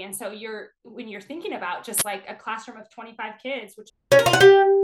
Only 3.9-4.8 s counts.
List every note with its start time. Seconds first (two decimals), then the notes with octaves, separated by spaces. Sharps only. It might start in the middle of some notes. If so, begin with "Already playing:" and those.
4.12 C#4
4.19 A#4
4.26 F4
4.33 F#5
4.40 G4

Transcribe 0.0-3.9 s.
And so you're when you're thinking about just like a classroom of 25 kids, which